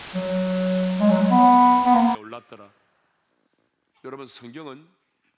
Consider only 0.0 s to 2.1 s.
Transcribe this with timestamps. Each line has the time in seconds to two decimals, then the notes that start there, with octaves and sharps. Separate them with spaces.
0.15 F#3
1.00 G#3
1.10 F#3
1.31 B3
1.85 B3
1.95 A#3